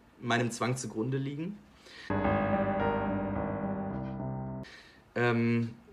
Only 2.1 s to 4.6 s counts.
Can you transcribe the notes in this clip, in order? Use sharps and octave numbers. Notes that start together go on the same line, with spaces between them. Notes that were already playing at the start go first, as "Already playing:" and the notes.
Already playing: G#1 G2 G#4
G#1
G3
G#1 A#4
G2
G#1
G3
C2
C3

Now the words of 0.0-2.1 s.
meinem Zwang zugrunde liegen.